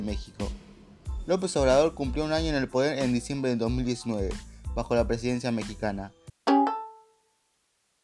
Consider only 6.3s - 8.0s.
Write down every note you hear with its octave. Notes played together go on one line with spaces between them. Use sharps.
C#4 G4 G#4
A4